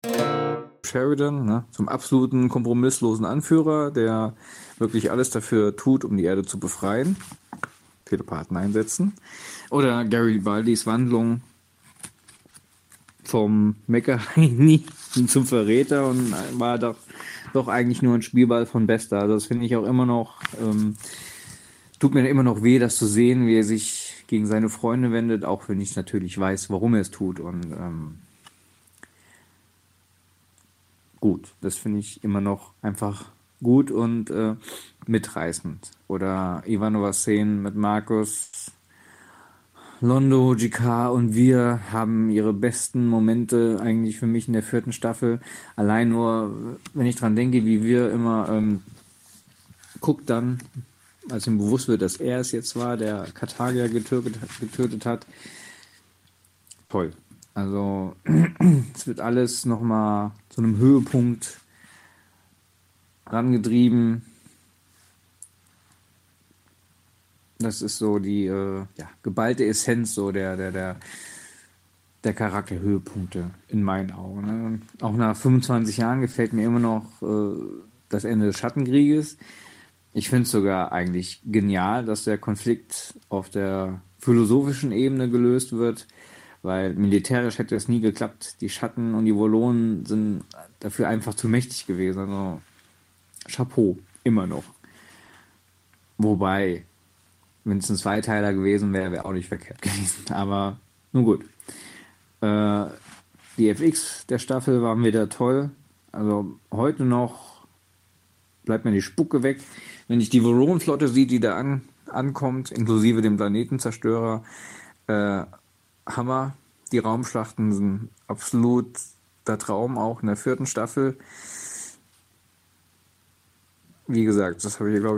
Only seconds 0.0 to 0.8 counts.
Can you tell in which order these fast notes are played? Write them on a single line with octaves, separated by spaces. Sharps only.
A#3 C4 A#2 D3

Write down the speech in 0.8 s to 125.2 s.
Sheridan, ne, zum absoluten kompromisslosen Anführer, der wirklich alles dafür tut, um die Erde zu befreien. Telepathen einsetzen. Oder Gary Baldis Wandlung vom Meckerheini zum Verräter und war doch, doch eigentlich nur ein Spielball von Bester. Also das finde ich auch immer noch, ähm, tut mir immer noch weh, das zu sehen, wie er sich gegen seine Freunde wendet, auch wenn ich natürlich weiß, warum er es tut. Und ähm, gut, das finde ich immer noch einfach gut und äh, mitreißend. Oder Ivanova Szenen mit Markus, Londo, GK und wir haben ihre besten Momente eigentlich für mich in der vierten Staffel. Allein nur, wenn ich dran denke, wie wir immer ähm, guckt dann, als ihm bewusst wird, dass er es jetzt war, der Karthager getötet, getötet hat. Toll. Also es wird alles nochmal zu einem Höhepunkt rangetrieben. Das ist so die äh, ja, geballte Essenz so der, der, der, der Charakterhöhepunkte in meinen Augen. Ne? Auch nach 25 Jahren gefällt mir immer noch äh, das Ende des Schattenkrieges. Ich finde es sogar eigentlich genial, dass der Konflikt auf der philosophischen Ebene gelöst wird, weil militärisch hätte es nie geklappt. Die Schatten und die Volonen sind dafür einfach zu mächtig gewesen. Also Chapeau, immer noch. Wobei, wenn es ein Zweiteiler gewesen wäre, wäre auch nicht verkehrt gewesen. Aber nun gut. Äh, die FX der Staffel waren wieder toll. Also heute noch bleibt mir die Spucke weg. Wenn ich die Voron-Flotte sehe, die da an, ankommt, inklusive dem Planetenzerstörer, äh, Hammer. Die Raumschlachten sind absolut der Traum, auch in der vierten Staffel. Wie gesagt, das habe ich, glaube